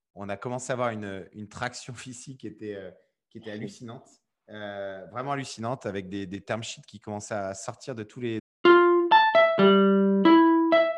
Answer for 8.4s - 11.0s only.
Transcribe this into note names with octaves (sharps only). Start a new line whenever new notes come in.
F4
A5
E5
G3
E4
E5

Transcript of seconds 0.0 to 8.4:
on a commencé à avoir une, traction VC qui était, euh, qui était hallucinante. Euh, vraiment hallucinante avec des, des term sheets qui commençaient à sortir de tous les,